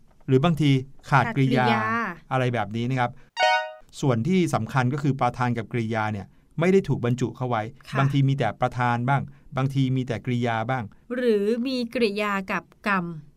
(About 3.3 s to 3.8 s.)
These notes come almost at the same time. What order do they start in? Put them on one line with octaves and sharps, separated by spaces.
A#5 F#5 D#5